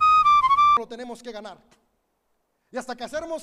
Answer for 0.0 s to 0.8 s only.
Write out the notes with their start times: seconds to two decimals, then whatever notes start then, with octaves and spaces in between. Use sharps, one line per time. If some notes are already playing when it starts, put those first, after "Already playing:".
Already playing: D#6
0.24 D6
0.42 C6
0.49 C#6
0.57 D6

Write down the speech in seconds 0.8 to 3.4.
lo tenemos que ganar. Y hasta que hacemos